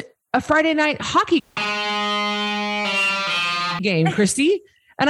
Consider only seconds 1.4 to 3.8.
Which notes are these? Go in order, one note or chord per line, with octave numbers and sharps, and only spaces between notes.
G#3
G3
F3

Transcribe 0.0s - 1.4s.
a, a Friday night hockey